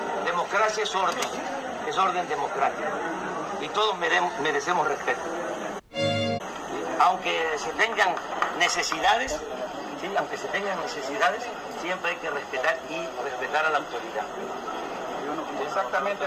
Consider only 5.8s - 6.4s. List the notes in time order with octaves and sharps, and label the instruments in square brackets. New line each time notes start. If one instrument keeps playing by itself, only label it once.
[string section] G#2 D#3 A#3 C#5 F5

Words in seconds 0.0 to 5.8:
Democracia es orden, es orden democrático. Y todos merecemos respeto.